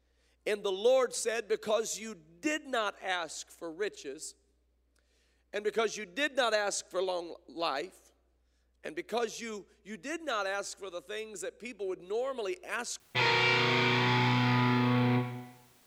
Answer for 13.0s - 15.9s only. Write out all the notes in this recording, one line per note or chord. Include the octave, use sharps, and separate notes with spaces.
B2 A#4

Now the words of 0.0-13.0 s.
And the Lord said, "Because you did not ask for riches, and because you did not ask for long life, and because you, you did not ask for the things that people would normally ask